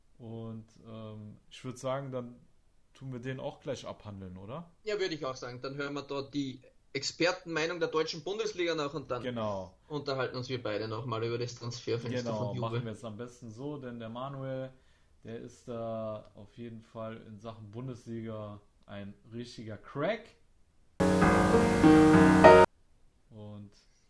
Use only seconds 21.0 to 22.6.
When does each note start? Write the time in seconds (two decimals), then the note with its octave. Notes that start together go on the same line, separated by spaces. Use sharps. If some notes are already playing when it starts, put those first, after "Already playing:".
Already playing: F#2 D#3 G#4 C#5
21.22 G#1
21.53 A#3
21.83 D#3
22.13 F#2
22.44 F#3 A#4 D#5